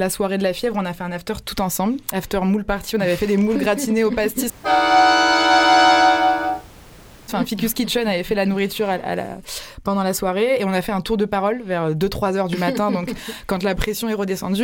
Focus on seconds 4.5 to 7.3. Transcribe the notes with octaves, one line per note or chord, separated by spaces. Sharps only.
D#3 E4 G#4 D5 F#5